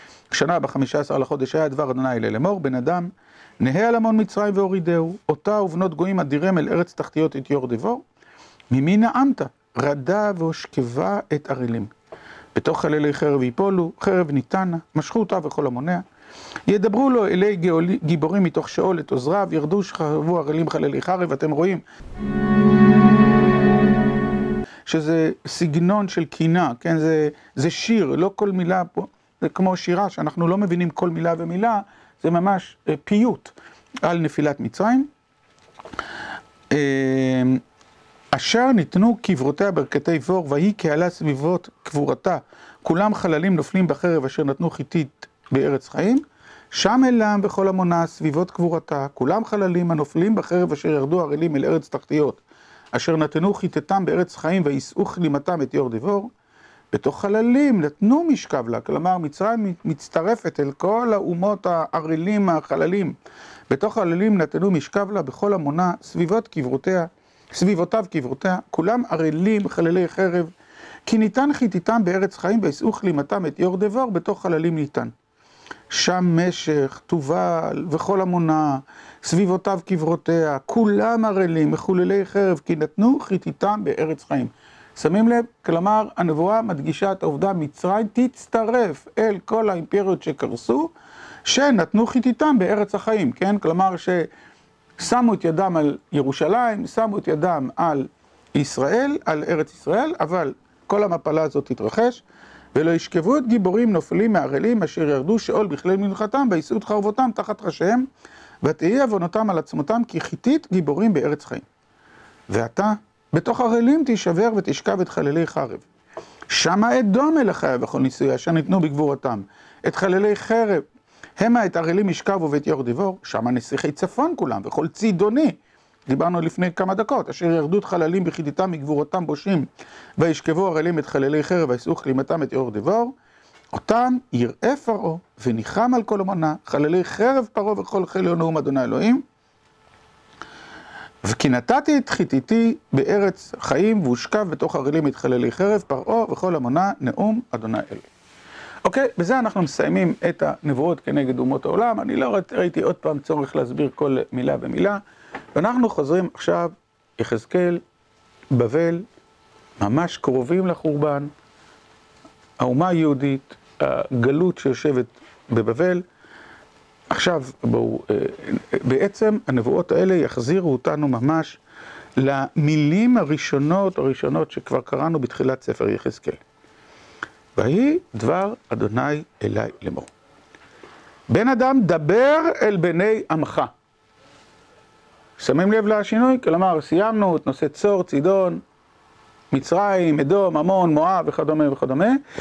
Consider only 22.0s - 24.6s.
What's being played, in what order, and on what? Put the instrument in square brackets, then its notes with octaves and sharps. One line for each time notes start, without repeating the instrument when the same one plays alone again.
[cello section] C#3 G#3 A3 F#4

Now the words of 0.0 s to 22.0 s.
שנה ב-15 לחודש היה דבר אדוני אלה לאמור, בן אדם, נהה על המון מצרים והורידהו, אותה ובנות גויים אדירם אל ארץ תחתיות את יור דבור, ממי נעמת? רדה והושכבה את ערלים. בתוך חללי חרב יפולו, חרב ניתנה, משכו אותה וכל המונע. ידברו לו אלי גיבורים מתוך שאול את עוזריו, ירדו שכבו ערלים חללי חרב, אתם רואים